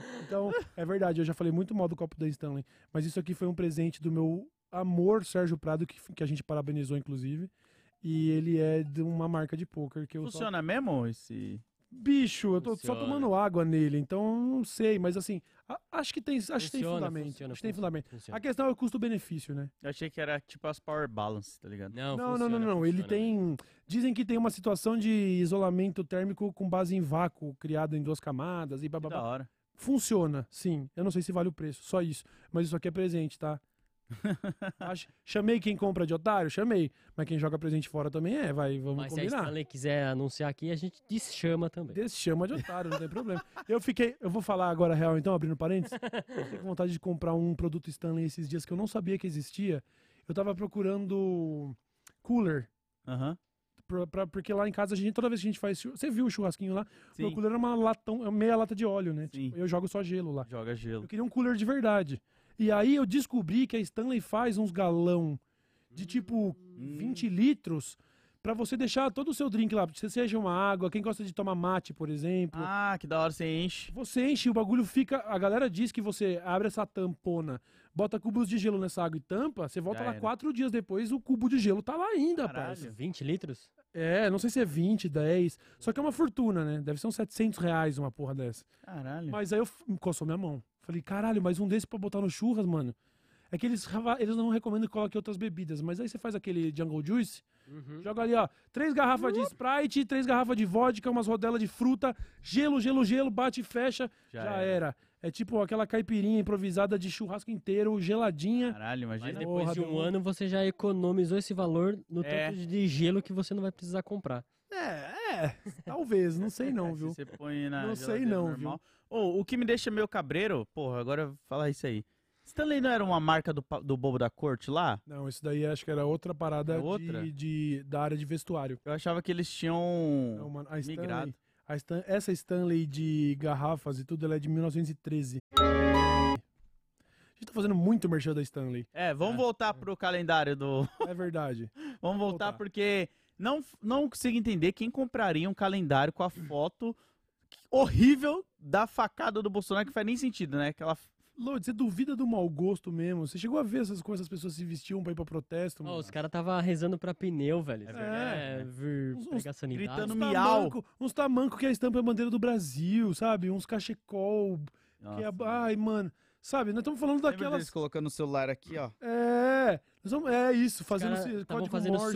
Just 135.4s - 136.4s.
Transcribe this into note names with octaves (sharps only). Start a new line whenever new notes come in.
D#2 C#4 G#4 D5 E6
B5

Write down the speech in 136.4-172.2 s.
A gente tá fazendo muito merchan da Stanley. É, vamos voltar pro calendário do. É verdade. vamos voltar voltar. porque não, não consigo entender quem compraria um calendário com a foto horrível da facada do Bolsonaro, que faz nem sentido, né? Aquela. Lodi, você duvida do mau gosto mesmo? Você chegou a ver essas coisas, as pessoas se vestiam pra ir pra protesto? Mano? os caras tava rezando pra pneu, velho. É. É, vir Uns- pegar sanidade. gritando Uns miau. tamanco, uns tamanco que a estampa é a bandeira do Brasil, sabe? Uns cachecol. Que é, Nossa, ai, mano. Sabe, nós estamos falando Lembra daquelas. deles colocando o celular aqui, ó. É, nós vamos- é isso, fazendo Estavam código fazendo Morse.